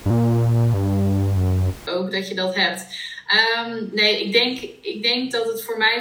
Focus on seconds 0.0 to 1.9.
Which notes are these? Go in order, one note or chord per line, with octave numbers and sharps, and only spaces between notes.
G2
A#2
G2
F#2